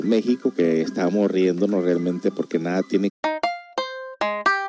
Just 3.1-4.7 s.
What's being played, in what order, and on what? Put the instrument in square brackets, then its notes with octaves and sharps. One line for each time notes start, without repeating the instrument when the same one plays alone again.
[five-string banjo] D#4
F5
C5
G#3
G4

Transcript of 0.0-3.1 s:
México, que estábamos riéndonos realmente porque nada tiene